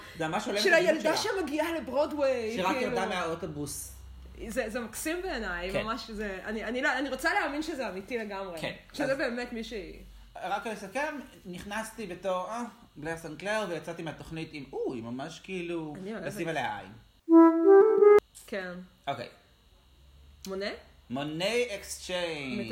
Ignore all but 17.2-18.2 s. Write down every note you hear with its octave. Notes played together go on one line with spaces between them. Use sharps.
E4
G4
A4
G#4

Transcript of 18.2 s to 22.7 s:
כן. אוקיי. מונה? מונה אקסצ'יינג'.